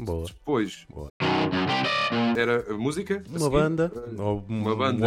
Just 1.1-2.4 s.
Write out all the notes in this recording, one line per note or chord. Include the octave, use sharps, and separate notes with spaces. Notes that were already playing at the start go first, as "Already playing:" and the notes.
F#2 D#3
F#2
C2 G4
D5 D#5
A#2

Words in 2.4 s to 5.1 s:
era a música. Uma seguir, banda, eh, ou uma um, banda.